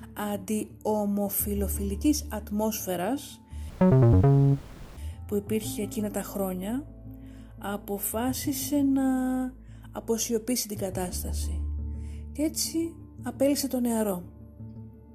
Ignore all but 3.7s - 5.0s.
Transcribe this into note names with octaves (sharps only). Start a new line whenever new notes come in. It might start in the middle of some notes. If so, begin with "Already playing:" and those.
F#3
C3
A#2
F#2
C#3